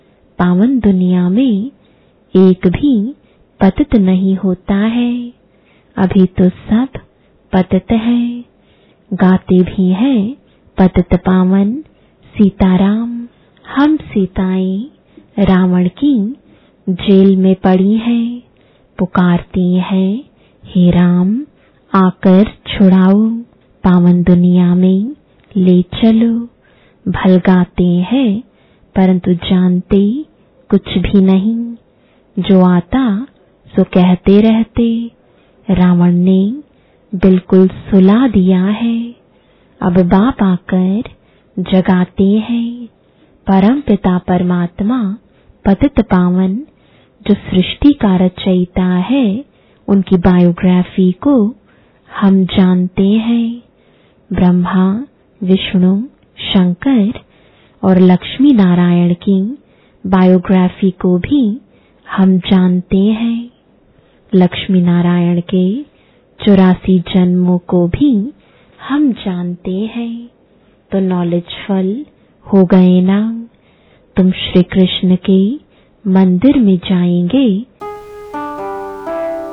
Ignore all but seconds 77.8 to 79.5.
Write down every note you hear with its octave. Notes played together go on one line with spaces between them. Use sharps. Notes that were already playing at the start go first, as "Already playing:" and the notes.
G#4
D4
G3
E4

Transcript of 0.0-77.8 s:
पावन दुनिया में एक भी पतित नहीं होता है। अभी तो सब पतित है। गाते भी हैं पतित पावन। सीताराम, हम सीताएँ रावण की जेल में पड़ी हैं। पुकारती हैं, हे राम, आकर छुड़ाओ। पावन दुनिया में ले चलो। भलगाते हैं, परंतु जानते कुछ भी नहीं। जो आता, सो कहते रहते। रावण ने बिल्कुल सुला दिया है। अब बाप आकर जगाते हैं। परम पिता परमात्मा, पतित पावन, जो सृष्टि का रचयिता है, उनकी बायोग्राफी को हम जानते हैं। ब्रह्मा, विष्णु शंकर और लक्ष्मी नारायण की बायोग्राफी को भी हम जानते हैं। लक्ष्मी नारायण के चौरासी जन्मों को भी हम जानते हैं। तो नॉलेजफुल हो गए ना। तुम श्री कृष्ण के मंदिर में जाएँगे